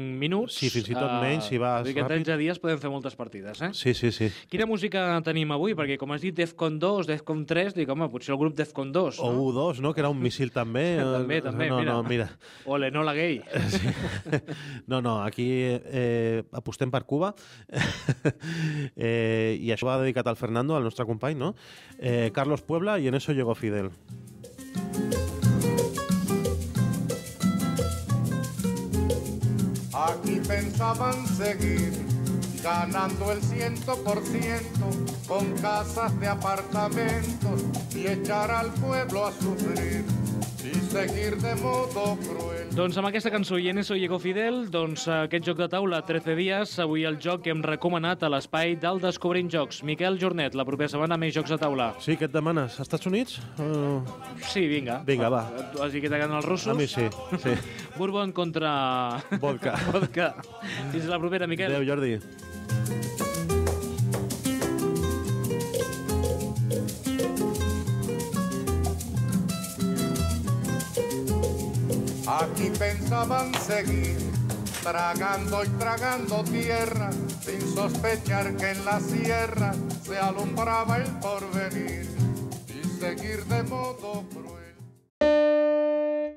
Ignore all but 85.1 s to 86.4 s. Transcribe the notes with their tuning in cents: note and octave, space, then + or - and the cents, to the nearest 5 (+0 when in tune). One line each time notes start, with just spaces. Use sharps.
D4 +30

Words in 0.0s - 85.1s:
minuts. Sí, fins i tot menys, si vas ràpid. 13 dies podem fer moltes partides, eh? Sí, sí, sí. Quina música tenim avui? Perquè, com has dit, Defcon 2, Defcon 3, dic, home, potser el grup Defcon 2, O no? U2, no? Que era un míssil també. també, també, no, mira. No, mira. O l'Enola Gay. Sí. No, no, aquí eh, apostem per Cuba eh, i això va dedicat al Fernando, al nostre company, no? Eh, Carlos Puebla i en eso llegó Fidel. Aquí pensaban seguir ganando el ciento por ciento con casas de apartamentos y echar al pueblo a sufrir seguir de modo cruel. Doncs amb aquesta cançó i en eso llegó Fidel, doncs aquest joc de taula 13 dies, avui el joc que hem recomanat a l'espai del Descobrint Jocs. Miquel Jornet, la propera setmana més jocs de taula. Sí, què et demanes? Estats Units? Uh, Sí, vinga. Vinga, va. Has dit que t'agraden els russos? a mi sí, sí. Bourbon contra... Vodka. Vodka. Fins la propera, Miquel. Adéu, Jordi. Aquí pensaban seguir, tragando y tragando tierra, sin sospechar que en la sierra se alumbraba el porvenir y seguir de modo cruel.